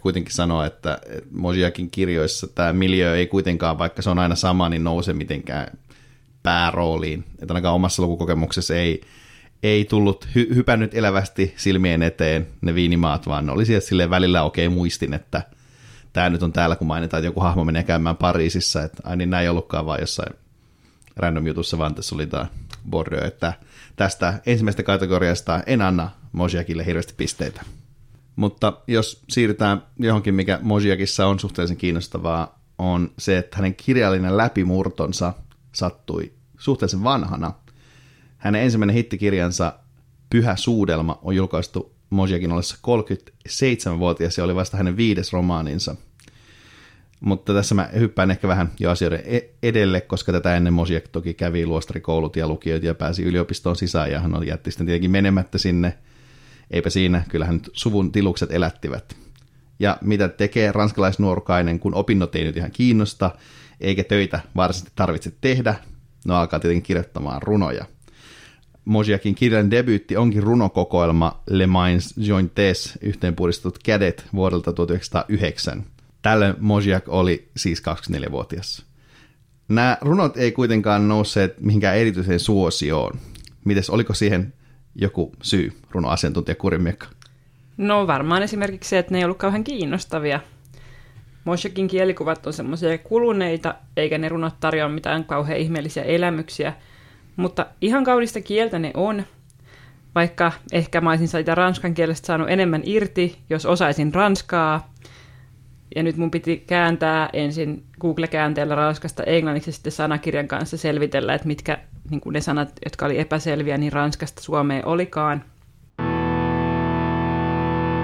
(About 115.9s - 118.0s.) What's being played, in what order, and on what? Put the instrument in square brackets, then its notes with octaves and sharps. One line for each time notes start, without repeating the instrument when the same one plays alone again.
[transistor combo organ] E2 B2 A3